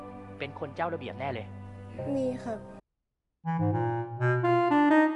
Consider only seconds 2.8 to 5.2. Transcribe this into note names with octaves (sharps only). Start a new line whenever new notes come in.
E3
G#2
A#2
B2
F4
D4
D#4